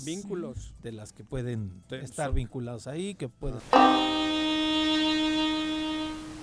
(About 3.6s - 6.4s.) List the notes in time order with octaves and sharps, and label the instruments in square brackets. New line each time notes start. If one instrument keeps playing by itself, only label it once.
[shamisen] C4 G4 [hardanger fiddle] D#4